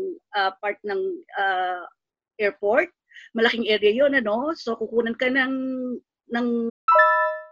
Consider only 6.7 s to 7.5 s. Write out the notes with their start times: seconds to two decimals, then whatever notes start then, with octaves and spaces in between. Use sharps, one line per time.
6.88 E6
6.92 B5
6.95 D#5
6.99 A6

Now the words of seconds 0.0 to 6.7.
ah, part ng ah, airport. Malaking area yon ano? So, kukunan ka ng ng,